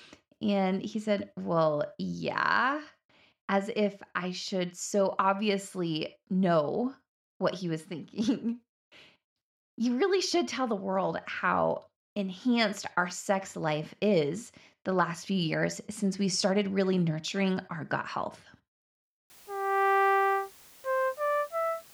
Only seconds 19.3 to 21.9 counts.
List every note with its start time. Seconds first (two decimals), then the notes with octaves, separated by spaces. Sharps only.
19.50 G4
20.85 C5
21.19 D5
21.53 E5